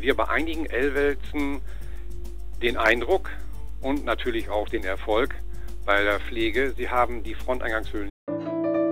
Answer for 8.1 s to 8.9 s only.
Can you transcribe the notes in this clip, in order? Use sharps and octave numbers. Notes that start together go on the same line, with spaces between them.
A2 E3 D4
E4
D5
D5